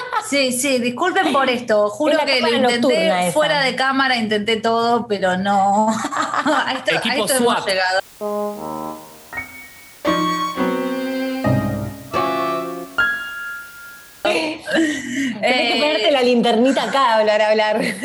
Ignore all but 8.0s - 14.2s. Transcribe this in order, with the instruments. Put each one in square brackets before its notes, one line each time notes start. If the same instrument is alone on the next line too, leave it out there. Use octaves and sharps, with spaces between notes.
[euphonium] G#3
D#2
[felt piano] A#6 C#7
[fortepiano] F3 D#4 D5 [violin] C#6
[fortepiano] F#3 B3 [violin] C4
[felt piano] C2 G#2 C#4 [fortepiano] D#5
[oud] F3 C#4 F#4 [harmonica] E5 D6
[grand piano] F6 G#6